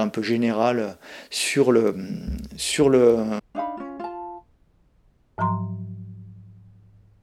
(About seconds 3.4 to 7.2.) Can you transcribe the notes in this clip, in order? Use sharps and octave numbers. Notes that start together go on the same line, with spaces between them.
D4 D#4 F5 B5
C#4 F4
F4 A5
G#2 F3 F#3 A#5 C6